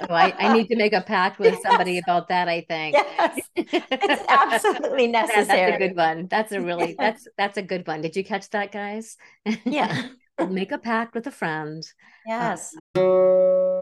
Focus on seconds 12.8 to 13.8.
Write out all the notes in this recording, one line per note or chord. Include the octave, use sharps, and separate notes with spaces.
F#3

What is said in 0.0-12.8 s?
Oh, I, I, need to make a pact with yes. somebody about that, I think. Yes. It's absolutely necessary. that's a good one. That's a really that's that's a good one. Did you catch that, guys? Yeah. make a pact with a friend. Yes.